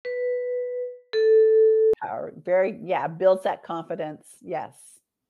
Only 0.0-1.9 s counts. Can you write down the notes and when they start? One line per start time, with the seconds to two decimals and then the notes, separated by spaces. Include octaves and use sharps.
0.05 B4
1.13 A4